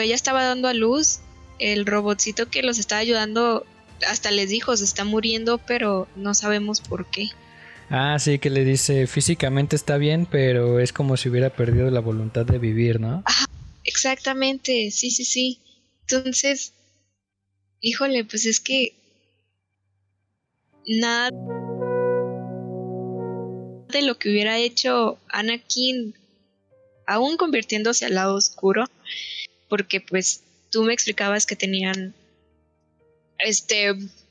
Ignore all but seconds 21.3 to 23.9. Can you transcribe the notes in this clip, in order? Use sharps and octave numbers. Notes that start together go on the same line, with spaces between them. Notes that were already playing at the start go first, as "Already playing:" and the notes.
Already playing: B2 F#3
A#4
B4
A#4